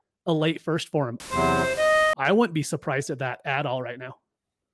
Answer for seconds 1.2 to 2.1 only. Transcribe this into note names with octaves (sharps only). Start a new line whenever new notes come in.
E2 C3 F#3 C5
D#5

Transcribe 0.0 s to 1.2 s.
a late first for him.